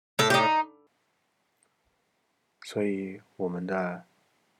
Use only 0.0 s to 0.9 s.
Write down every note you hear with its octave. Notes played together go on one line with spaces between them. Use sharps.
A2 A4
G4
D#4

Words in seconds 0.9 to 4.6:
所以，我们的